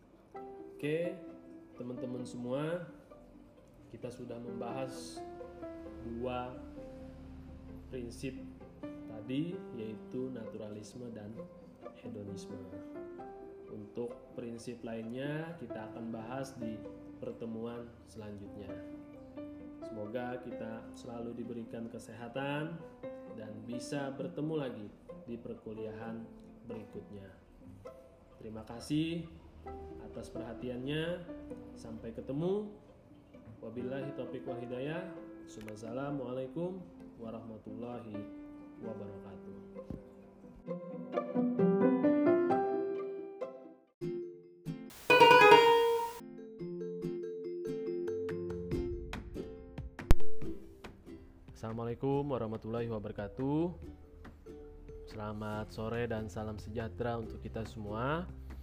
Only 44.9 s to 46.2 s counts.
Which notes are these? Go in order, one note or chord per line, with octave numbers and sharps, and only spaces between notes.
B4
A#4
B4
G#4
A#4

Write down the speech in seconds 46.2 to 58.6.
Assalamualaikum warahmatullahi wabarakatuh. Selamat sore dan salam sejahtera untuk kita semua.